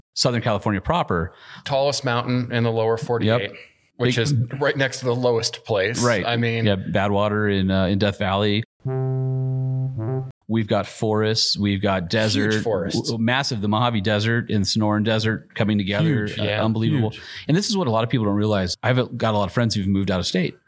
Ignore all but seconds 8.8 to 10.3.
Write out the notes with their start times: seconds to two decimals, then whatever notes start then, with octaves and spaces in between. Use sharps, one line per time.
8.85 C3
9.97 A2
10.08 C3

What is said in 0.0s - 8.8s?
Southern California proper. tallest mountain in the lower 48, Yep. Which Big- is right next to the lowest place. Right. I mean, yeah, Badwater in uh, in Death Valley.